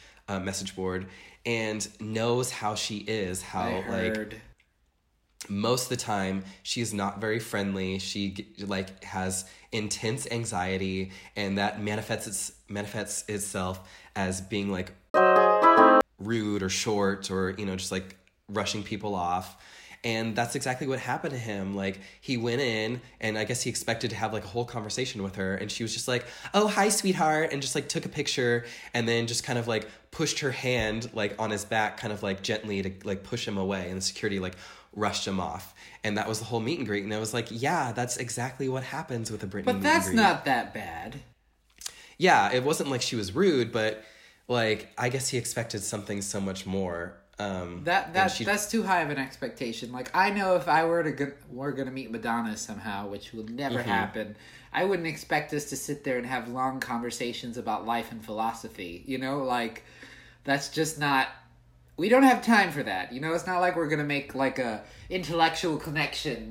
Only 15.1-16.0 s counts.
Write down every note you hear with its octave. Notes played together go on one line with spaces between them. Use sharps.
F#3 C5 D#5
G#4
E4 E5 B5 D6
A3 C4 D#4